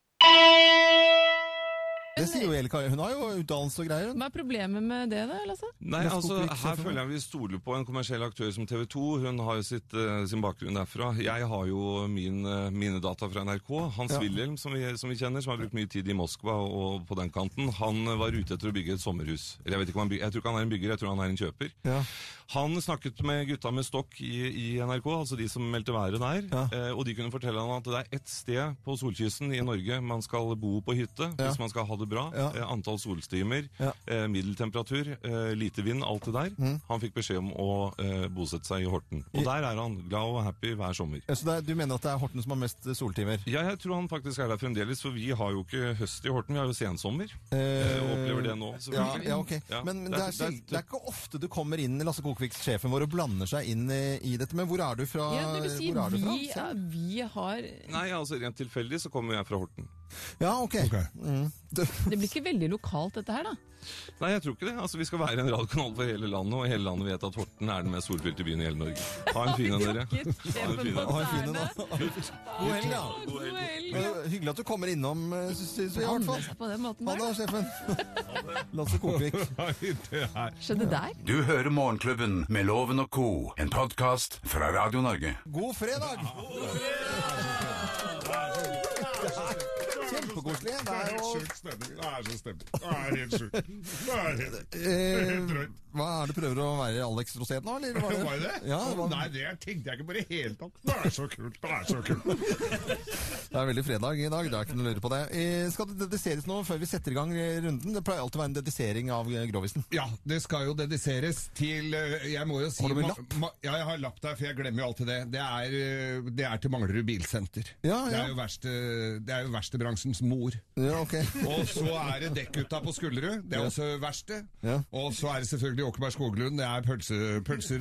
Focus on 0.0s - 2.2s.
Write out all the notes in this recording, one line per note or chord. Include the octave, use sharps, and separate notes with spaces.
E5 B5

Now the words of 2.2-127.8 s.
Men- det sier jo Elika. Hun har jo utdannelse og greier. Hva er problemet med det, da, Lasse? Nei, altså, Her føler jeg vi stoler på en kommersiell aktør som TV 2. Hun har jo sitt, uh, sin bakgrunn derfra. Jeg har jo min, uh, mine data fra NRK. Hans Ja. Wilhelm, som vi, som vi kjenner, som har brukt mye tid i Moskva og, og på den kanten, han eh, var ute etter å bygge et sommerhus. Eller Jeg vet ikke om han bygger, jeg tror ikke han er en bygger, jeg tror han er en kjøper. Ja. Han snakket med gutta med stokk i, i NRK, altså de som meldte været der, Ja. uh, og de kunne fortelle han at det er ett sted på solkysten i Norge man skal bo på hytte Ja. hvis man skal ha det bra. Ja. Eh, antall solstimer, Ja. eh, middeltemperatur, eh, lite vind, alt det der. Mm. Han fikk beskjed om å bosette seg i Horten. Og der er han glad og happy hver sommer. Ja, Så det er, du mener at det er Horten som har mest soltimer? Ja, jeg tror han faktisk er der fremdeles, for vi har jo ikke høst i Horten, vi har jo sensommer. Eh, jeg opplever det nå, Ja, ok. Ja, Men, men det det, er- det er- det er ikke ofte du kommer inn, Lasse Kokvik, sjefen vår, og blander seg inn i, i dette. Men hvor er du fra? Ja, det vil si, hvor er du fra? vi, ja, vi har Nei, altså Rent tilfeldig så kommer jeg fra Horten. Ja, ok. Mm. Det blir ikke veldig lokalt dette her, da. Nei, jeg tror ikke det. Altså, Vi skal være en radiokanal for hele landet, og hele landet vet at Horten er den mest solfylte byen i hele Norge. Ha en fin en, dere. Ha en fin en. Ha en da. God helg, da. Eh, Hyggelig at du kommer innom, eh, syns vi i hvert fall. På den måten Ha det, sjefen. Lasse Kokvik. Skjedde der? Du hører Morgenklubben med Loven og co., en podkast fra Radio Norge. God fredag! God fredag! Kjempekoselig. Det er helt Sjuk stemning. Det er så stemning. Det er helt sjukt. Det er helt drøyt. Hva er det prøver å være Alex Rosén nå, eller? Var det, Var det? Ja, det, var, Nei, det tenkte jeg ikke på i det hele tatt. Det er så kult. Det er så kult. det er veldig fredag i dag, det er ikke noe å lure på det. Eh, skal det dediseres noe før vi setter i gang eh, runden? Det pleier alltid å være en dedisering av eh, Grovisen. Ja, det skal jo dediseres til eh, Jeg må jo si Har du lapp? ma- Ja, jeg har lapp der, for jeg glemmer jo alltid det. Det er, eh, det er til Manglerud Bilsenter. Ja, Det ja. er jo verste, det er jo verkstebransjens mor. Ja, ok. Og så er det Dekkgutta på Skullerud. Det er også verste. Ja. Og så er det selvfølgelig Åkerberg Skoglund. Det er pølse, pølser.